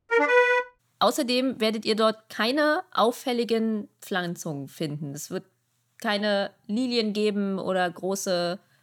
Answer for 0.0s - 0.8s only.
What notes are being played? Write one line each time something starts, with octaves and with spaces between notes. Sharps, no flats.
A#4
D4
B4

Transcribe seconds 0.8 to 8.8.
außerdem werdet ihr dort keine auffälligen Pflanzungen finden. Es wird keine Lilien geben oder große